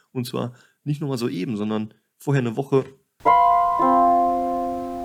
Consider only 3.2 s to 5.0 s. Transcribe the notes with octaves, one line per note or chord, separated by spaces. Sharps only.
B4 F5 B5 C6
C4 F4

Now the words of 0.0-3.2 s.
Und zwar nicht nur mal so eben, sondern vorher eine Woche